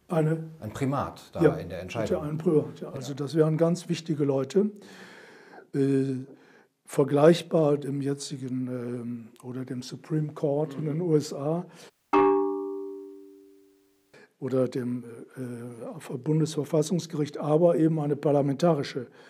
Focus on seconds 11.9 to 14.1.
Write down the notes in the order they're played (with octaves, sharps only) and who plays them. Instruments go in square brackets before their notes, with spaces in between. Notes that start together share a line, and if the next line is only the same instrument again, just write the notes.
[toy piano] D4 G4 A#5 C#6 D6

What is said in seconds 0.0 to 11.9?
Eine, ein Primat da ja, in der Entscheidung. Ja, ein Primat. Ja. Also das wären ganz wichtige Leute, äh, vergleichbar dem jetzigen äh, oder dem Supreme Court in den USA